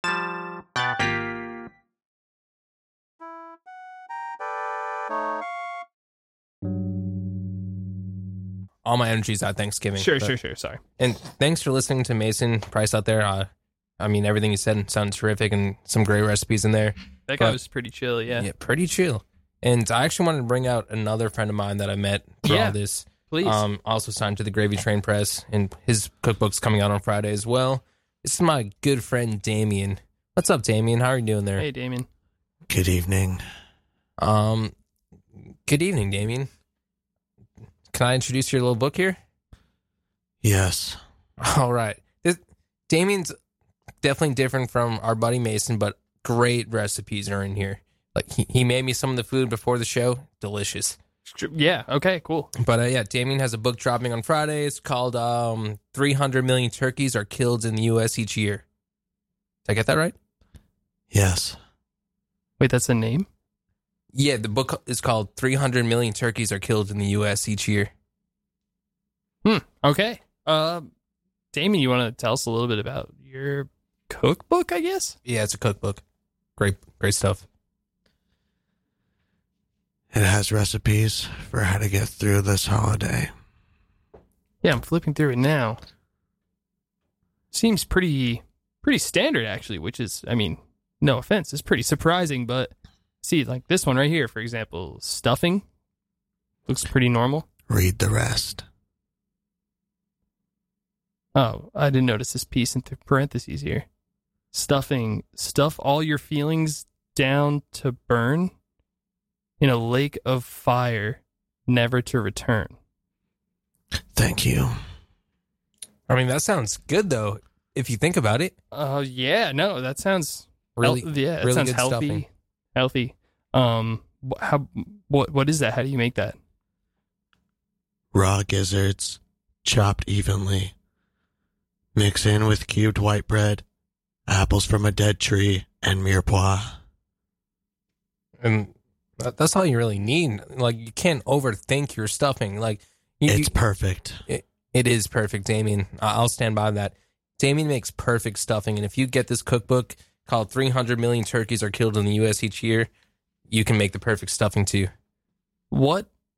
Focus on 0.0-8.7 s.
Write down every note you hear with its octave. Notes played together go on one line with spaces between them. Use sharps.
F3 G3 A6 E7
B2 B3 G5 F#6 A6
G#1 A#3 F4 G4 G5 B6
E4
F#5
G5 A#5
A4 B4 D5 G5
A3 D#4 C#5
F5 C#6
G2 F#3